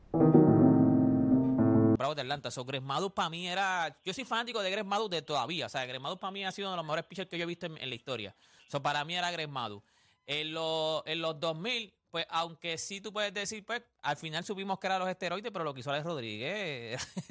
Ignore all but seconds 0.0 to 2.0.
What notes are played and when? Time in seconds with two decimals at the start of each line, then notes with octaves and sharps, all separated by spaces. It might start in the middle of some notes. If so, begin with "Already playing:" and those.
0.14 E3
0.20 C3 D#3
0.34 D#3 F#3
0.47 A2
0.61 C3
1.31 C3
1.58 A2
1.75 A2